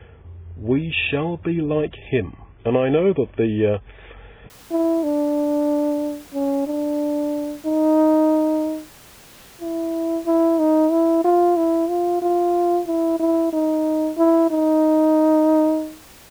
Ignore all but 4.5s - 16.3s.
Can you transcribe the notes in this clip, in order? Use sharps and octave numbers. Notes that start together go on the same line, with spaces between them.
E4
D4
C#4
D4
D#4
E4
E4
D#4
E4
F4
E4
F4
F4
E4
E4
D#4
E4
D#4